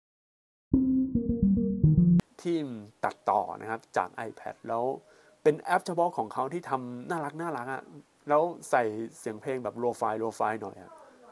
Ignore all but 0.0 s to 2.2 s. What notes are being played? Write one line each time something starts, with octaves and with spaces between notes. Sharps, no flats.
C4
A#3
A#3
G3
A#3
D#3
F3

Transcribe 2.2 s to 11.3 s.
ที่ ตัดต่อนะครับจาก iPad แล้ว เป็นแอปเฉพาะของเขาที่ทำน่ารักน่ารักอะแล้วใส่เสียงเพลงแบบโลไฟโลไฟหน่อยอะ